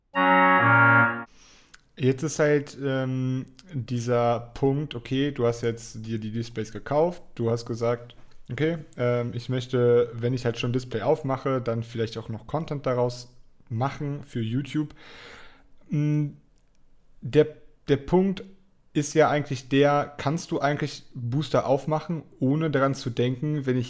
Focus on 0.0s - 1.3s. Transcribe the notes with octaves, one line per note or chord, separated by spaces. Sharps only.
F#3 C#4 A#5
A#2 A#3 C#4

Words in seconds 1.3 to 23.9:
Jetzt ist halt ähm, dieser Punkt, okay, du hast jetzt dir die Displays gekauft, du hast gesagt, okay, ähm, ich möchte, wenn ich halt schon Display aufmache, dann vielleicht auch noch Content daraus machen für YouTube. Hm, der, der Punkt ist ja eigentlich der, kannst du eigentlich Booster aufmachen, ohne daran zu denken, wenn ich